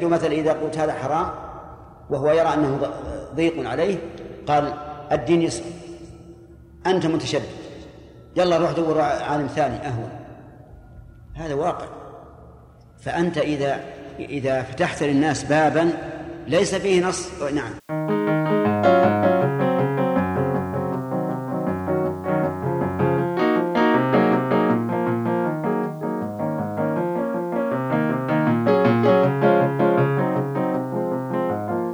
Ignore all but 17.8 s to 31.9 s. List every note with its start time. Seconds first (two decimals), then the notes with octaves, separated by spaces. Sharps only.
17.89 D#3
18.08 G#3 D#4
18.27 D#3
18.46 G#3 D#4
18.65 G#2
18.83 F#3 C#4 F4
19.03 G#2
19.22 F#3 C#4 F4
19.41 C#3
19.59 F#3 C4
19.78 C#3
19.97 F#3 C4
20.16 F#2
20.35 C#3 F#3 C4
20.54 F#2
20.73 C#3 F#3 C4
20.92 C3
21.11 D#3 F#3 C4
21.29 C3
21.48 D#3 F#3 C4
21.67 F#2
21.86 D#3 F#3 C#4 F#4
22.04 F#2
22.24 D#3 F#3 C#4 F#4
22.43 F#2
22.62 C#3 F3
22.81 F#2
22.99 C#3 F3
23.18 F3
23.37 A#3 D#4 F#4
23.55 F3
23.75 A#3 D#4 F#4
23.94 C3
24.13 F#3 A#3 D#4 G#4
24.31 C3
24.51 F#3 A#3 D#4 G#4
24.69 A#2
24.89 F3 A#3
25.07 A#2
25.25 F3 A#3
25.44 D#3
25.64 F#3 A#3 D#4 G#4
25.82 D#3
26.01 F#3 A#3 D#4 G#4
26.21 G#2
26.39 D#3 A#3 C#4
26.58 G#2
26.77 D#3 A#3 C#4
26.96 F3
27.15 A#3 C#4
27.34 F3
27.52 A#3 C#4
27.71 C3
27.90 D#3 A#3
28.09 C3
28.28 D#3 A#3
28.47 A#2
28.66 F#3 C#4 G#4
28.85 A#2
29.03 F#3 C#4 G#4
29.23 C#3
29.41 F3 G#3 C#4 F4
29.60 C#3
29.79 F3 G#3 C#4 F4
29.97 C#3
30.17 F#3 C4 D#4
30.35 C#3
30.55 F#3 C4 D#4
30.74 C3
30.92 F3 G#3 C4
31.11 C3
31.30 F3 G#3 C4
31.49 G#2
31.68 F3 A#3 F4